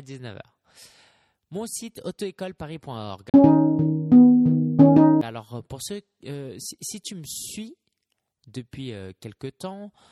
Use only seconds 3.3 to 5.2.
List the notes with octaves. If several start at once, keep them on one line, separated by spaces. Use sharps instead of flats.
C#4
D#3 D#4
D#3
B3
D#3
D#3 C#4
D#4